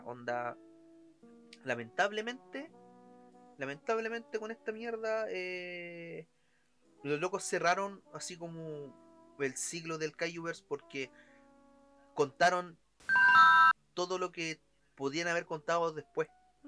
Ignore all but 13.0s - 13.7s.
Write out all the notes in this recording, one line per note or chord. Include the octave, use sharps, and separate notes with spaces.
G6
B5
F#6
B5
E6